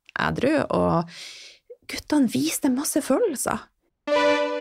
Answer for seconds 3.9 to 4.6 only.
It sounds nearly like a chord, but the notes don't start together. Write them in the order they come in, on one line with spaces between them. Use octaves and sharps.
D4 D5 B4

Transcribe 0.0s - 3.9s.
edru, og guttene viste masse følelser.